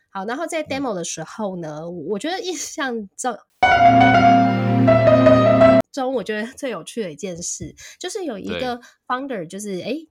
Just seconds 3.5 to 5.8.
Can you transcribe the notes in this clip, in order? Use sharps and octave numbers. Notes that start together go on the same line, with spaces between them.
F#5
A#2 G3 C4 F5
F5
F#5
F5
E5
D#5
D#5
E5
E5